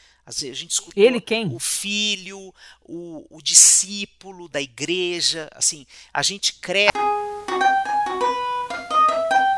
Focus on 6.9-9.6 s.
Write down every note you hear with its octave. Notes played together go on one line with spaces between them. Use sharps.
G#4
F#4
G5
G#5
F#4
B4
F5
D#5
E5
G5